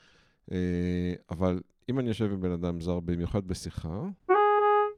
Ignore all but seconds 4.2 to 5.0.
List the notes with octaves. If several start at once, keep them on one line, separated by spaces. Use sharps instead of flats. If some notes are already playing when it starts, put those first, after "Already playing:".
F#4
G#4
G#4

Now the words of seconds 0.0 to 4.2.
Uh, אבל אם אני יושב עם בן אדם זר, במיוחד בשיחה,